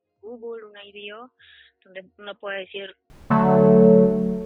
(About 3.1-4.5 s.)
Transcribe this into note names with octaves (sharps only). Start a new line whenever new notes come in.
D3 F#3 A3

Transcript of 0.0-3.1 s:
Google, un IDEO, donde uno puede decir